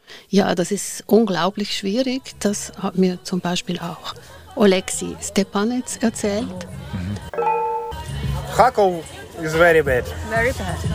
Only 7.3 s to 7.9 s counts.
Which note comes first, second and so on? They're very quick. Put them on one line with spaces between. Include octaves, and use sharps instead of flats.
D5 A#4 G#5 A5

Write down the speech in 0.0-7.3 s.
Ja, das ist unglaublich schwierig. Das hat mir zum Beispiel auch Oleksiy Stepanets erzählt.